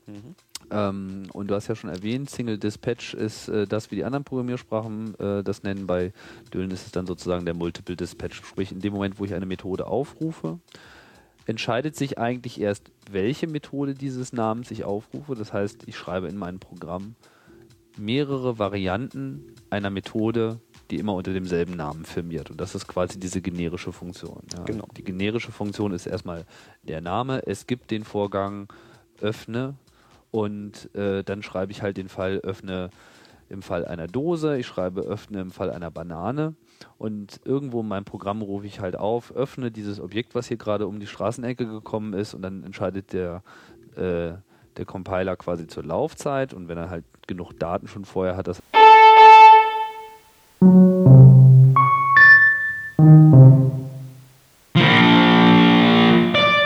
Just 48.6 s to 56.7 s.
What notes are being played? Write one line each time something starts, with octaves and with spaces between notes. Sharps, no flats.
A4
A4
F#3
C3
C#6
A6
D#3
C3
F3 A#3
D5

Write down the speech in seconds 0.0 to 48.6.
Mhm. Ähm, und du hast ja schon erwähnt, Single Dispatch ist äh, das, wie die anderen Programmiersprachen äh, das nennen. Bei Dylan ist es dann sozusagen der Multiple Dispatch. Sprich, in dem Moment, wo ich eine Methode aufrufe, entscheidet sich eigentlich erst, welche Methode dieses Namens ich aufrufe. Das heißt, ich schreibe in mein Programm mehrere Varianten einer Methode, die immer unter demselben Namen firmiert. Und das ist quasi diese generische Funktion. Ja. Genau. Die generische Funktion ist erstmal der Name. Es gibt den Vorgang öffne und äh, dann schreibe ich halt den Fall öffne im Fall einer Dose, ich schreibe öffne im Fall einer Banane und irgendwo in meinem Programm rufe ich halt auf, öffne dieses Objekt, was hier gerade um die Straßenecke gekommen ist und dann entscheidet der, äh, der Compiler quasi zur Laufzeit und wenn er halt genug Daten schon vorher hat, dass